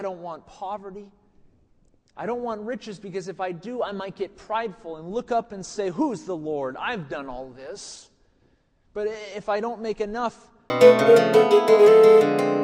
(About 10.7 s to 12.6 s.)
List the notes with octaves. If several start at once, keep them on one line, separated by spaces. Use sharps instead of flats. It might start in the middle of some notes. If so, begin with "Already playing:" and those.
Already playing: B2 C4 D4
A3 B4
C#3
A#4
F3
B3 A4
E4 G#4
G#3 A4
G#4
F3 A4
G#3
D3
C4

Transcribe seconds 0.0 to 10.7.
don't want poverty. I don't want riches because if I do, I might get prideful and look up and say, Who's the Lord? I've done all this. But if I don't make enough,